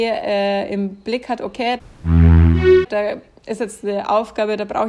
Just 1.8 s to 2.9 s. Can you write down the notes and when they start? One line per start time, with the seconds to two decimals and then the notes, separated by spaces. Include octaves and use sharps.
2.03 E2
2.52 F#4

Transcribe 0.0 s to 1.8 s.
äh, im Blick hat, okay,